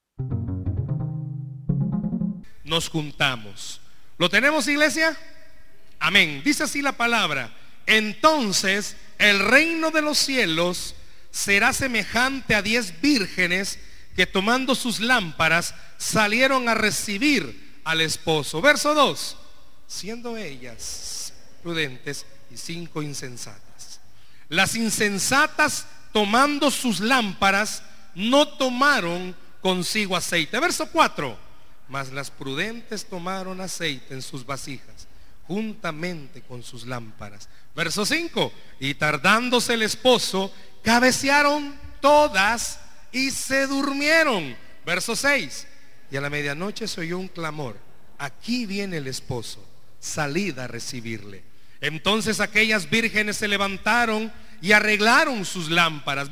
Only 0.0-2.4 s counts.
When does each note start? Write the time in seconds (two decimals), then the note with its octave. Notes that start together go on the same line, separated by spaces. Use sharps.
0.19 C3
0.31 F#2 A#2
0.48 F#2
0.66 F2 G#2
0.77 A#2 C#3
0.89 C3 D#3
1.00 C3 D#3
1.69 C#3 F3
1.80 F3 G#3
1.92 F3 G#3
2.03 F3 G#3
2.12 F#3 A#3
2.21 F3 G#3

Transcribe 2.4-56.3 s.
nos juntamos. ¿Lo tenemos iglesia? Amén. Dice así la palabra. Entonces el reino de los cielos será semejante a diez vírgenes que tomando sus lámparas salieron a recibir al esposo. Verso 2. Siendo ellas prudentes y cinco insensatas. Las insensatas tomando sus lámparas no tomaron consigo aceite. Verso 4. Mas las prudentes tomaron aceite en sus vasijas juntamente con sus lámparas. Verso 5. Y tardándose el esposo, cabecearon todas y se durmieron. Verso 6. y a la medianoche se oyó un clamor. Aquí viene el esposo, salid a recibirle. Entonces aquellas vírgenes se levantaron y arreglaron sus lámparas.